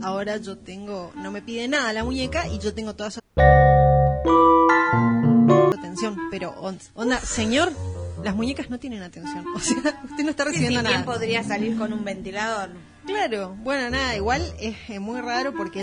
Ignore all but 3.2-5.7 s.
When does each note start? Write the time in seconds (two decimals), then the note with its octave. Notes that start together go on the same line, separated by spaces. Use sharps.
3.37 C#2 C#3 C5 D5 F#5 A#6
4.25 E4 B4 B5 D6
4.69 A5 C6 F6 A6 B6
4.93 A#2 A#3
5.23 D3 A#3
5.48 F4 F#4 D5 C6 C#6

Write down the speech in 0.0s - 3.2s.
ahora yo tengo, no me pide nada la muñeca y yo tengo toda su